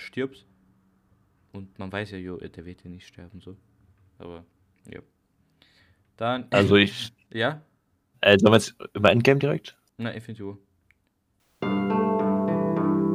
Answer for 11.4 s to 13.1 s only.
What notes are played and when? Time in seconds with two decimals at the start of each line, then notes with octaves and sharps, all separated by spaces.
11.62 G2 F5
11.90 A3
12.19 G2
12.48 E3
12.76 G2